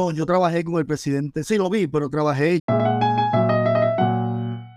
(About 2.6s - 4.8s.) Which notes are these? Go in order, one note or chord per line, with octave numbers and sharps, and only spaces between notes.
A#2 G#3 E5
E5
F#5
G#5
G#5
A#2 F#3 E5
D#5
E5
D#5
E5
A#2 F#3 F#5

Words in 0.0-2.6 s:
No, yo trabajé con el presidente. Sí, lo vi, pero trabajé.